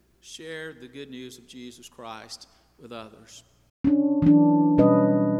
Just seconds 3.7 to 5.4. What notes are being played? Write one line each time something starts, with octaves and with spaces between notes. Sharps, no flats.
C#4 D4
E3 F#3 D4
B2 G3 C#4 B4 D#5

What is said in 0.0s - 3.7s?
share the good news of Jesus Christ with others.